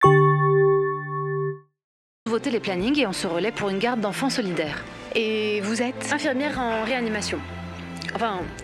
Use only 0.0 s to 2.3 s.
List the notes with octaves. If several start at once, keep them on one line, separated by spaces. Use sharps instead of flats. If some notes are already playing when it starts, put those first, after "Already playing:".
D3 G4 C#6 A6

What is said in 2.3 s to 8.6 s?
voté les plannings et on se relaie pour une garde d'enfants solidaire. Et vous êtes? Infirmière en réanimation. Enfin,